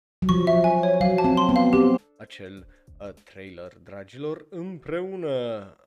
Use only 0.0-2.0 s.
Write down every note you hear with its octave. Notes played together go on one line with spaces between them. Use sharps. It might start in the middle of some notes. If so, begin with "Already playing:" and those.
F#3
F3 C#6
E5
G#5
C#5
F#3 F5
A5
C4
C6
B3
F5
C4 G4